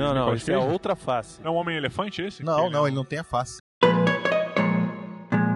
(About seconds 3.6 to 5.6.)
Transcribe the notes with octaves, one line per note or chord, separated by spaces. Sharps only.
A#2 F3 G#3 B4
C#5
C#5
D#5
A#2 F3 G#3 C#5
A#2 F3 G#3